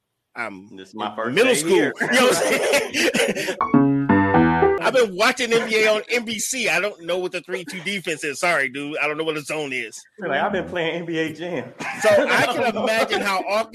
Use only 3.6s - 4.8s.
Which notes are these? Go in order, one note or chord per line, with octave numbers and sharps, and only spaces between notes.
C#6
C#3
G2
E2
G4